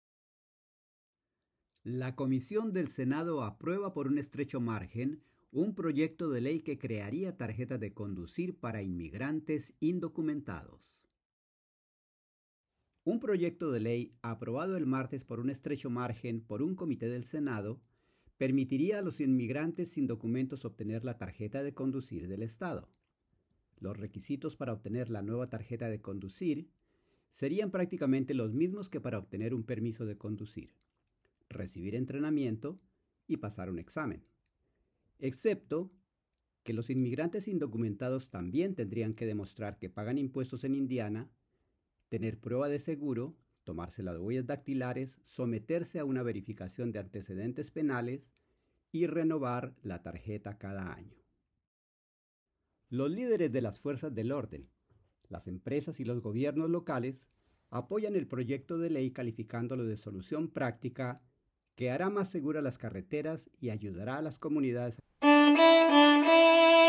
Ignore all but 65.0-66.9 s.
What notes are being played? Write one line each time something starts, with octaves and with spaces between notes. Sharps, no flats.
D4
E4
D4
E4